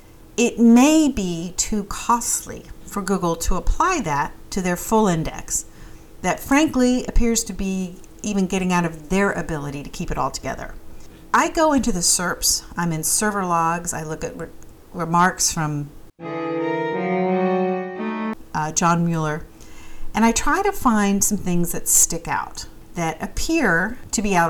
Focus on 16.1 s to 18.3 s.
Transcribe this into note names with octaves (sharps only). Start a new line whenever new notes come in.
D3 E3 G#4
A#4
F3 F#3
G3 F#4
A3 D#4